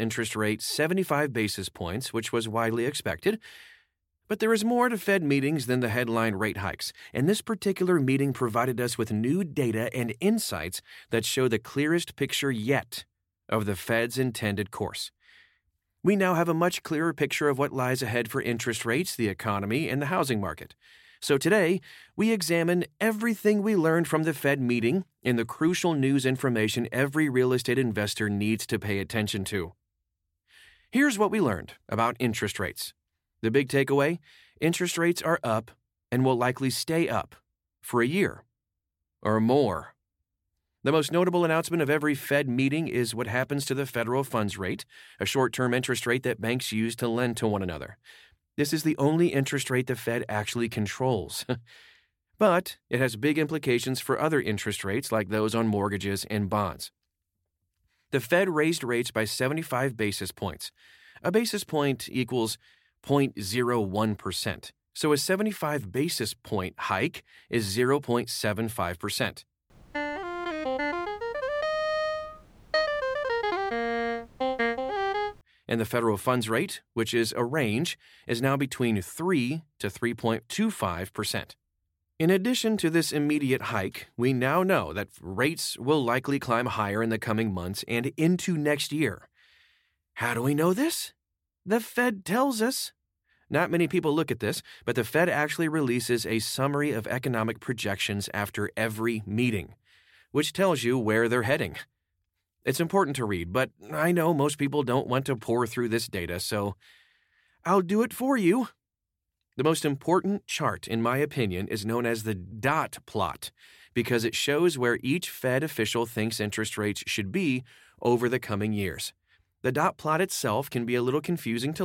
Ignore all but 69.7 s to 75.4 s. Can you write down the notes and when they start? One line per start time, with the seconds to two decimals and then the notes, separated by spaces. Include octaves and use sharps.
69.95 D4
70.17 G4
70.23 F4
70.46 F4
70.51 D#4
70.65 C4
70.79 D4
70.92 F4
71.06 G#4
71.21 A#4
71.34 D5
71.42 C5
71.48 D5
71.62 D#5
72.74 D#5
72.87 D5
73.02 C5
73.15 D5
73.24 C5
73.30 A#4
73.43 G#4
73.52 F4
73.56 G4
73.71 A#3
74.40 C4
74.59 A#3
74.77 C4
74.90 G#4
74.96 G4
75.14 G#4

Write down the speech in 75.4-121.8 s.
and the federal funds rate, which is a range, is now between 3 to 3.25%. In addition to this immediate hike, we now know that rates will likely climb higher in the coming months and into next year. How do we know this? The Fed tells us. Not many people look at this, but the Fed actually releases a summary of economic projections after every meeting, which tells you where they're heading. It's important to read, but I know most people don't want to pour through this data, so I'll do it for you. The most important chart, in my opinion, is known as the dot plot because it shows where each Fed official thinks interest rates should be over the coming years. The dot plot itself can be a little confusing to